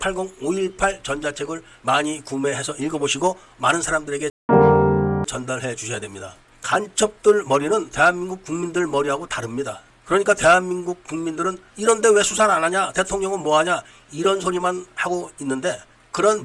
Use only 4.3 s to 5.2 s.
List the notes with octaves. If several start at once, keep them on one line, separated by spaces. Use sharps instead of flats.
F2 D3 G3 A#3